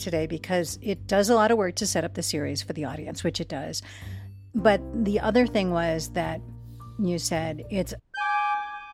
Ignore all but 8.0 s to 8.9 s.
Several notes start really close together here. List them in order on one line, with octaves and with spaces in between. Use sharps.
G6 G#5 D6